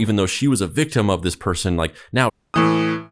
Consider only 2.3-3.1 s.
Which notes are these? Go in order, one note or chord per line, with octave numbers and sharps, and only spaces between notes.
A2 E3 D#6